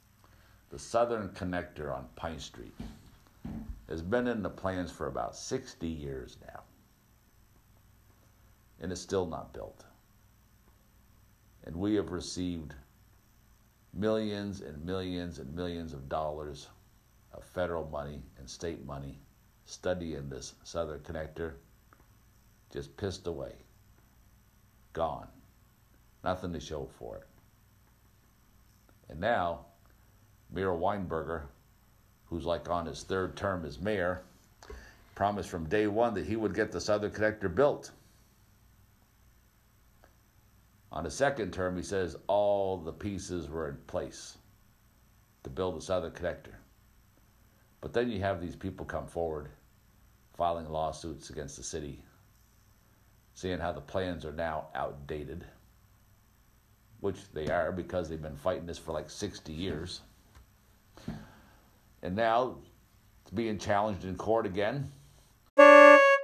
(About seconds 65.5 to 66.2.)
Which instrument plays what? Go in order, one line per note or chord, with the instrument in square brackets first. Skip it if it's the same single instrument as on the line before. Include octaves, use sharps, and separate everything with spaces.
[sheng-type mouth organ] D4 C#5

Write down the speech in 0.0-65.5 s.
The Southern Connector on Pine Street has been in the plans for about 60 years now. And it's still not built. And we have received millions and millions and millions of dollars of federal money and state money studying this Southern Connector, just pissed away, gone, nothing to show for it. And now, Miro Weinberger who's like on his third term as mayor, promised from day one that he would get the Southern Connector built. On his second term, he says all the pieces were in place to build the Southern Connector. But then you have these people come forward filing lawsuits against the city, seeing how the plans are now outdated, which they are because they've been fighting this for like 60 years. And now it's being challenged in court again.